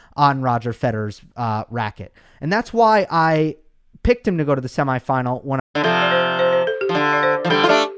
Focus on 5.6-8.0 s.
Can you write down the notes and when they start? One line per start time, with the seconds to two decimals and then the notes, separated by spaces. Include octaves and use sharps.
5.75 D3
5.84 C3 F3 A4
6.02 D5
6.11 C5
6.39 C5
6.53 C5
6.67 A4
6.81 G4
6.89 F3
6.95 D3
7.13 D5
7.23 C5
7.45 F3
7.50 D3 G3 A4
7.63 F4 A4
7.69 A3 D4 G4